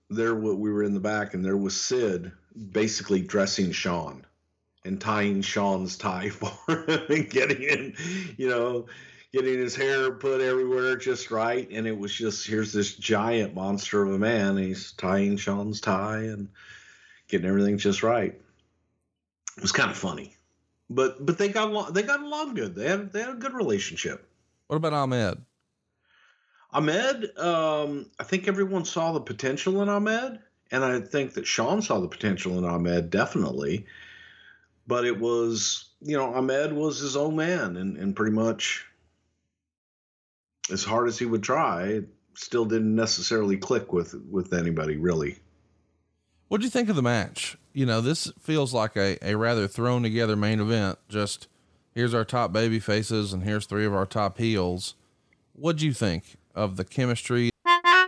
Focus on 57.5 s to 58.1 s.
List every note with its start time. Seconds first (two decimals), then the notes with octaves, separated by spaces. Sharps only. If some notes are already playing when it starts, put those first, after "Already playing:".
57.66 F4
57.85 F4
57.93 F#4